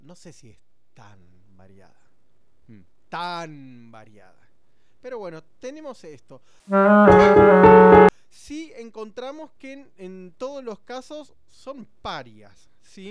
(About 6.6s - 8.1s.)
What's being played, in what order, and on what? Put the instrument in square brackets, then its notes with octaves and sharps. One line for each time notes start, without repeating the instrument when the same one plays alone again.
[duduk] G3
G#3
[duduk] F#3 [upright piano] G#4
[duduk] G3
[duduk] G3 [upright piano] G#4
[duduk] F#3
[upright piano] A4
G#4